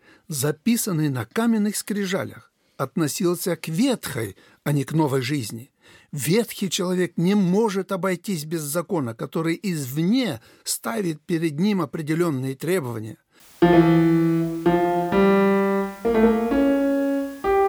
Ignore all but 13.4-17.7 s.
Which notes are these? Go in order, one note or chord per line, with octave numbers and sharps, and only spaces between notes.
F3
E3
F3
G3
A#3
A3
A#3
C#4
G4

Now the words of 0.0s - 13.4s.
записанный на каменных скрижалях, относился к ветхой, а не к новой жизни. Ветхий человек не может обойтись без закона, который извне ставит перед ним определенные требования.